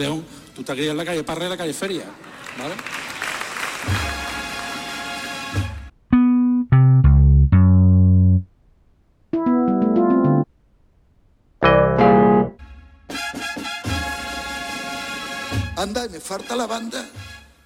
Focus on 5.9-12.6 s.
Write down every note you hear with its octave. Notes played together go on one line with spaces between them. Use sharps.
B3
C3
C#2
F#2
E4
B3
G3
A3
F4
C4
D3
C2 E3 D5 D#5
A#2 G3 G#4 F5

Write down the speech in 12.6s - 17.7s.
Anda, y me falta la banda